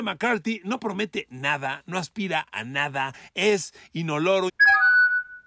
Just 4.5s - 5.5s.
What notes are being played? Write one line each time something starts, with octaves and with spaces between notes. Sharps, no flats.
G#6
G5
D#6
F#6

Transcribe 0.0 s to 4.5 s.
McCarthy no promete nada, no aspira a nada, es inoloro,